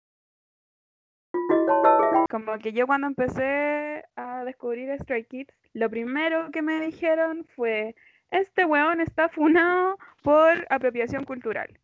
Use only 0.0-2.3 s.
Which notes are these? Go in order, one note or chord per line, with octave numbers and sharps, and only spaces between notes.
F4
E4 F#4 G#4 D#5
C#5 A5 C6
G4 B4 C#5 D#5 A5 E6
G#4 E5
E4 D5 G5 B5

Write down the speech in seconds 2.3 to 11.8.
Como que yo cuando empecé a descubrir Stray Kids, lo primero que me dijeron fue. Este weón está funado por apropiación cultural.